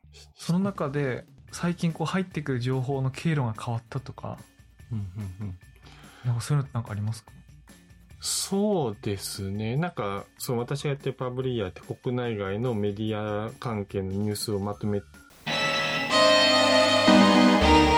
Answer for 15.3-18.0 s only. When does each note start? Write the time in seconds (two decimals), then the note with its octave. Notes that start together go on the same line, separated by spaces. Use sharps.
15.47 D#2 C#4 E6 B6
16.10 G#2 C4 D4 C5 D#5 E5
17.07 G3 B3 D#4 G#5 C6
17.61 D2 D#4 A4 A#4 G5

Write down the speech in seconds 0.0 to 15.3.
その中で、最近こう入ってくる情報の経路が変わったとか、うんうんうんなんかそういうのってなんかありますか？そうですね。なんか、その私がやってるパブリアって国内外のメディア関係のニュースをまとめ